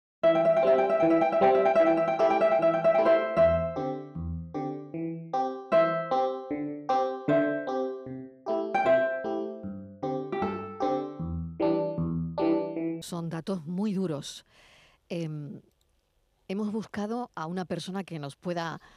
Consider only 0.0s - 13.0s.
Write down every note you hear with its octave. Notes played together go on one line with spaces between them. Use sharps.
E3 E5
G5
E5
G5
G3 C4 E5
G5
E5
E3 G5
E5
G5
E5
G3 C4 G5
E5
G5
E3 E5
G5
E5
G5
A3 E4 G4 E5
G5
E5
G5
E3 E5
G5
E5
A3 E4 G4 G5
C5 E5
E2 C5 E5
D3 C4 G4
E2
D3 C4 G4
E3
C4 G4
E3 C5 E5
C4 G4
D3
C4 G4
D3 C5 E5
C4 G4
C3
A3 E4 G4
G5
C3 C5 E5
A3 E4 G4
G2
D3 C4 G4
G4
G2 A4
D3 C4 G4
E2
E3 G3 D4
E2
E3 G3 D4
E3